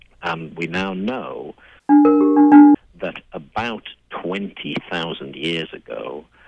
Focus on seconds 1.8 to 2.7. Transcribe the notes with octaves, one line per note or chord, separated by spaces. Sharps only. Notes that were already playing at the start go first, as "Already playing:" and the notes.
D4
A#4
G4
D4
D4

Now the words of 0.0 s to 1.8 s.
We now know